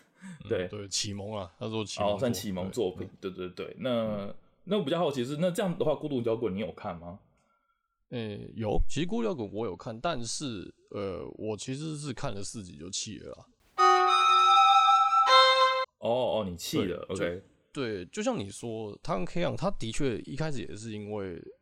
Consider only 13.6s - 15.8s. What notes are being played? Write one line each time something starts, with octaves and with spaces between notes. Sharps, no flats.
F#4 G5 D#6
D#6 E6
C5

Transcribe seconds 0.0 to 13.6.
对、嗯、对，启蒙啊，他说启蒙，哦，算启蒙作品。对对对，对，那、嗯、那我比较好奇是，那这样的话，《孤独摇滚》你有看吗？诶、欸，有，其实《孤独摇滚》我有看，但是呃，我其实是看了四集就弃了啦。